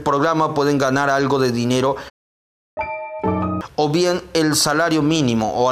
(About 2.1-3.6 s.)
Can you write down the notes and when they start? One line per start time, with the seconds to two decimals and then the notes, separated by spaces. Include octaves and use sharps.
2.77 D#5 A5 D7
3.23 F#2 A#2 D#4 A4 D6
3.42 D#6